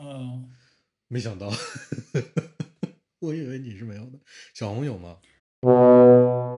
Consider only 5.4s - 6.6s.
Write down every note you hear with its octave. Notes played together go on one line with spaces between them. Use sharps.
B2